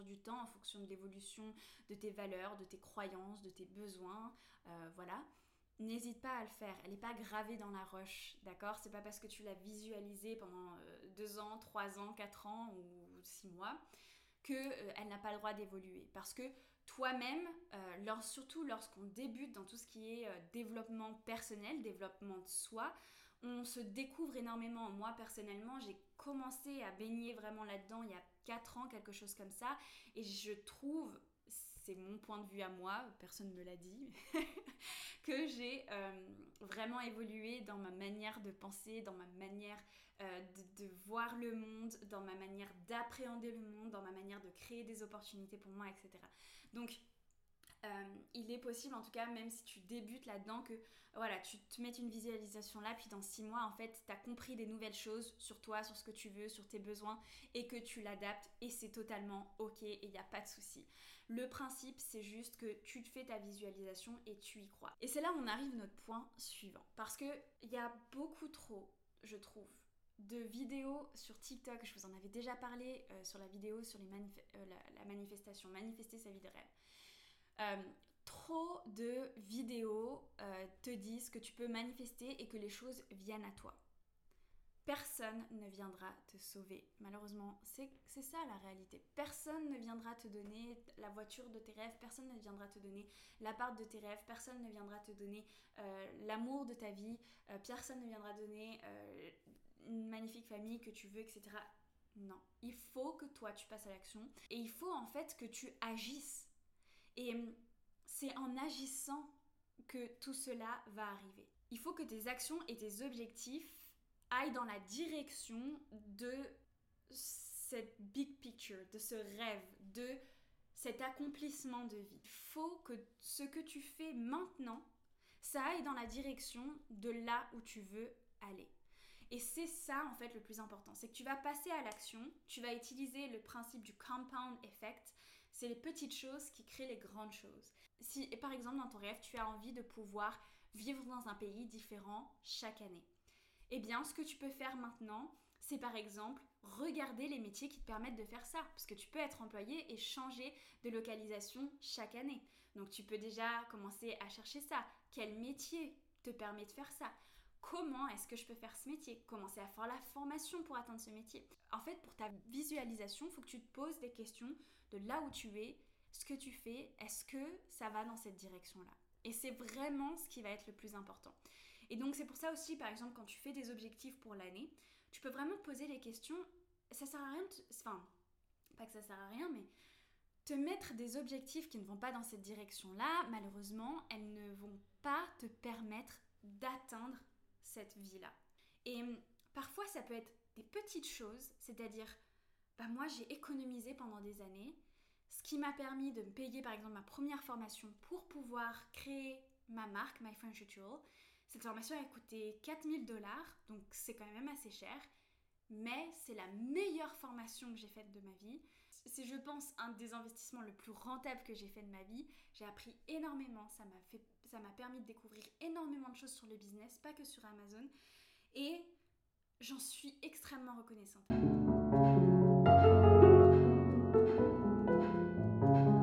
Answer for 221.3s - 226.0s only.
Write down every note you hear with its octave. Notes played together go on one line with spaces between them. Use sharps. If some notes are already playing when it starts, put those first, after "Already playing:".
Already playing: D2 B2
D3
D2
C#3
F#3
C#3
F#2 F5
A4
F#1
G#4
C#3
F#4
C#3
B3
B3
B3 A4
B1 B4
G#3
F3 B4
F3
A1
C#3
G#3